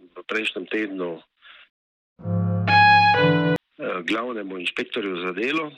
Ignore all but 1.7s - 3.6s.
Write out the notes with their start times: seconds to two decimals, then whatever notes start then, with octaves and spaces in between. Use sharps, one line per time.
2.21 G#2 F3
2.67 G#5
3.16 D3 E3 B4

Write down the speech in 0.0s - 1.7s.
v prejšnjem tednu eh,